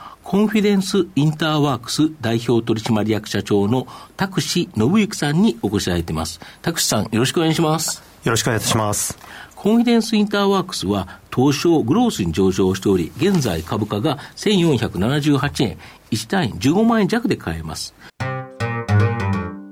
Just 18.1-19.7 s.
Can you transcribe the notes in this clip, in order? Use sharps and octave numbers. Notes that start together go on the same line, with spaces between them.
C3
A#2
G#2
A#2
G2
F2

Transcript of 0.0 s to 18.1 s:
コンフィデンスインターワークス代表取締役社長の澤岻宣之さんにお越しいただいています。澤岻さん、よろしくお願いします。よろしくお願いいたします。コンフィデンスインターワークスは東証グロースに上場しており、現在株価が1478円、1単位15万円弱で買えます。